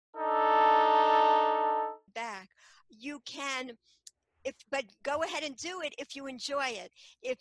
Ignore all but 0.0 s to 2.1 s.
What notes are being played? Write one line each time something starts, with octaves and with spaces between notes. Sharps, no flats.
D4 D#4 A4